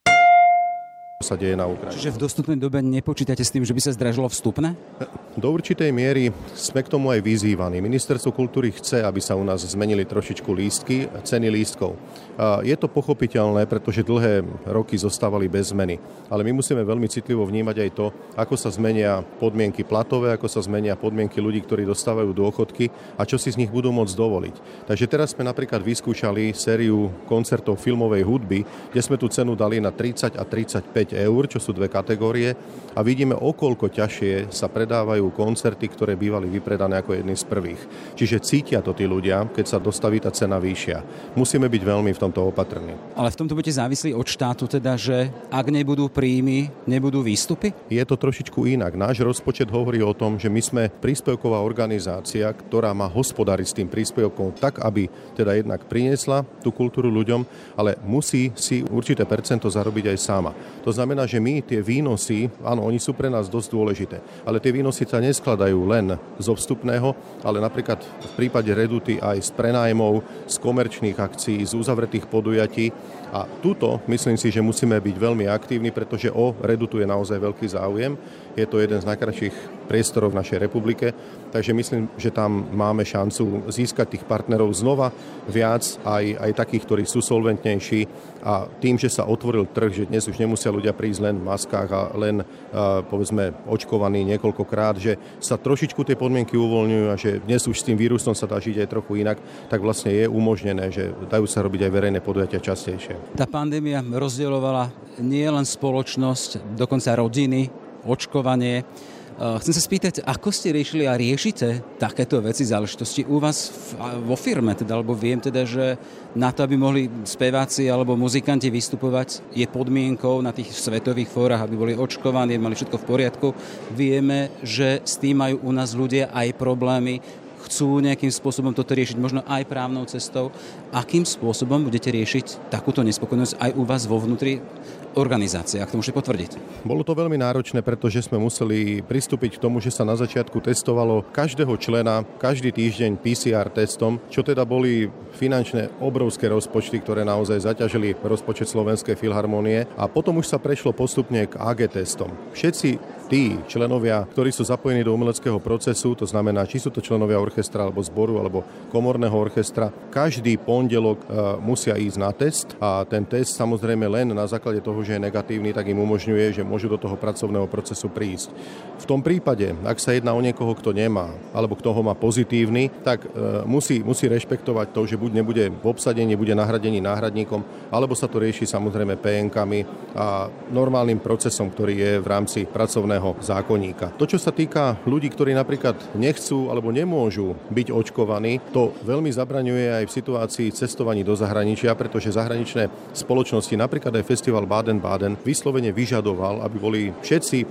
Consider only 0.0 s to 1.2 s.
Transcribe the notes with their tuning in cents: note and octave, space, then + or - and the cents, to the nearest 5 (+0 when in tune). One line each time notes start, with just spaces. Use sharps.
F5 +15